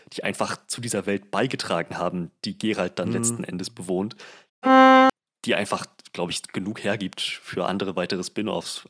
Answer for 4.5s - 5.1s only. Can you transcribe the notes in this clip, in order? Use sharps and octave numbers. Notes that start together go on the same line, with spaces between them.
C4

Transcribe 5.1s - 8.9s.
die einfach, glaube ich, genug hergibt für andere weitere Spin-offs.